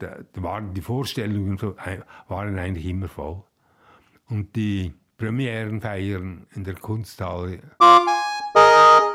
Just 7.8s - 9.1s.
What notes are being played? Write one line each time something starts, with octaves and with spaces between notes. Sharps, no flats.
F4 D6
G#5
G#4 A#4 D#5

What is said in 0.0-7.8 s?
Da waren die Vorstellungen äh, waren eigentlich immer voll. Und die Premierenfeiern in der Kunsthalle,